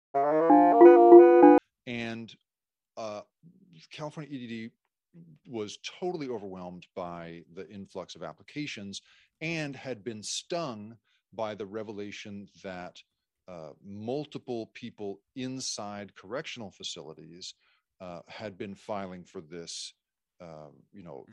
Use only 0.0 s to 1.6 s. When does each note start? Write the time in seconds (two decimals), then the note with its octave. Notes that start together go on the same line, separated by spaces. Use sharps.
0.15 C#3
0.24 D3
0.32 D#3
0.41 E3
0.50 F3 D4
0.73 A#3
0.81 B3 F4
0.96 A#3
1.12 F4
1.19 B3
1.42 B3 D4